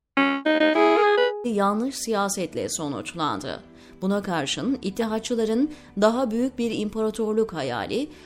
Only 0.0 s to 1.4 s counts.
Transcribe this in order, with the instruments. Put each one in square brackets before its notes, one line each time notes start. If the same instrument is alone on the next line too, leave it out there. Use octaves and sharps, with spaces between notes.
[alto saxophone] C#4
D#4
D#4
[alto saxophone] E4 [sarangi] G#4
[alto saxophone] A#4
G#4
B4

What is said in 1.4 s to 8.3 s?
yanlış siyasetle sonuçlandı. Buna karşın İttihatçıların daha büyük bir imparatorluk hayali,